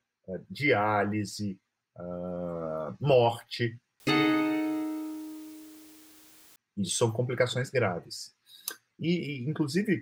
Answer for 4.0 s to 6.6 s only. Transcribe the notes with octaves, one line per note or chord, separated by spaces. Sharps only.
D#4 G#4 A4 F#5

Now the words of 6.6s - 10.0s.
isso são complicações graves. E, e, inclusive,